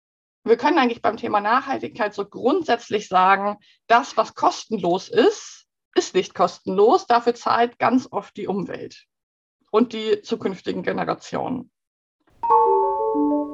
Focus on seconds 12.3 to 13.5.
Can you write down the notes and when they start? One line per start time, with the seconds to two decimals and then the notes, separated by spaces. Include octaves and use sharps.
12.43 A#5
12.50 A#4 A5 C#6
12.66 G4
12.83 C#5
12.99 A4
13.14 D4
13.31 D5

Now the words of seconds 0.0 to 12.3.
wir können eigentlich beim Thema Nachhaltigkeit so grundsätzlich sagen, das, was kostenlos ist, ist nicht kostenlos. Dafür zahlt ganz oft die Umwelt und die zukünftigen Generationen.